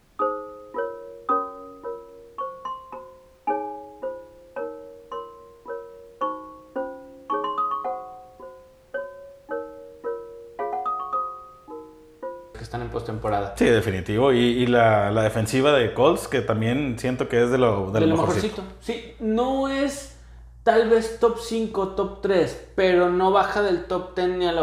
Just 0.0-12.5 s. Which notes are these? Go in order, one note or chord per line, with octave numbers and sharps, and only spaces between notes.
D#4 G#4 C5 D#6
F4 A#4 C#5
C#4 F#4 A#4 C#5 D#6
F4 A#4 C#5
F#4 C5 C#6
C6
F#4 C5 A#5
D#4 G#4 C#5 G#5
F4 C5
D#4 A#4 C#5 A#5
F4 A#4 C#5 C6
F4 A#4 C#5
D#4 F#4 C5 C#6
C#4 F4 C5
D#4 G#4 C#5 C#6
C6
D#6
C#6
F#4 C5 F#5
F#4 C5
F#4 C5 C#5
D#4 A#4 C#5
F4 A#4 C#5
F4 G#4 C#5 F5
F#5
D#6
C#6
F#4 C5 D#6
D#4 F#4 A#4
F4 C5